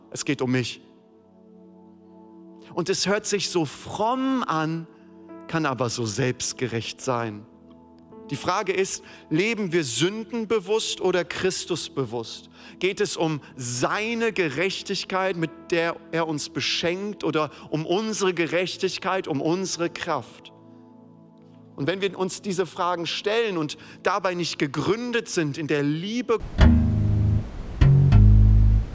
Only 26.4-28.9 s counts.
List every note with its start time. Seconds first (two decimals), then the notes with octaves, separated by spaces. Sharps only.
26.58 D#2 G#2
27.81 F#2 C#3
28.12 G#1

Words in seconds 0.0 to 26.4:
Es geht um mich. Und es hört sich so fromm an, kann aber so selbstgerecht sein. Die Frage ist, leben wir sündenbewusst oder Christusbewusst? Geht es um seine Gerechtigkeit, mit der er uns beschenkt, oder um unsere Gerechtigkeit, um unsere Kraft? Und wenn wir uns diese Fragen stellen und dabei nicht gegründet sind in der Liebe